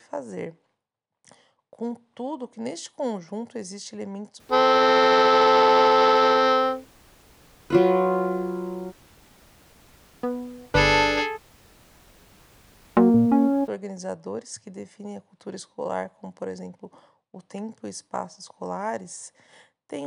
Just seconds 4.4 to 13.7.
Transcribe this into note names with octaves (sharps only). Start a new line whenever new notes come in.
C4 A4
F#3 F4 B4
B3
G1 D4 G#4 A4 B4
F#3 A#3
A#2
C#4